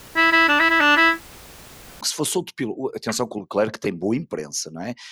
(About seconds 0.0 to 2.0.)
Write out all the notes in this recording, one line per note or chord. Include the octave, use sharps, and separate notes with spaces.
E4
E4
D4
E4
E4
D4
E4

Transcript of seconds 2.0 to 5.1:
que se fosse outro piloto, atenção que o Leclerc tem boa imprensa, não é?